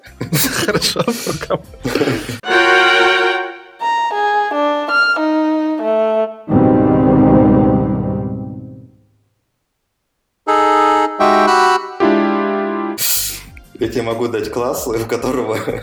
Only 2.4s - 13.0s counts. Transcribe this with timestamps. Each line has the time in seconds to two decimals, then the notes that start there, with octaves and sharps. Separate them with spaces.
2.50 F4 F#4 A#4 C#5 F#5 G5
3.82 A#5
4.14 G#4
4.54 D4
4.91 F6
5.20 D#4
5.82 A3
6.49 C#2 G#2 B2 D#3 G3 C4
10.47 D#4 G#4 A4
11.20 G#3 D#4 F#4 G4 E5 G5
11.47 F#4 G4 B5 E6 F#6
12.00 G#3 D4 E4 F4 G4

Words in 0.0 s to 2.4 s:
хорошо. пока.